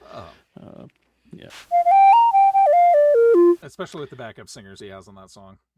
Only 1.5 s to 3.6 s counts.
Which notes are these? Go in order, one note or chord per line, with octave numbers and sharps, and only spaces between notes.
F5
F5
G5
A#5
G5
G5
D5
F5
D5
A#4
F4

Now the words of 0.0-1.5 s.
Oh. Uh, yeah.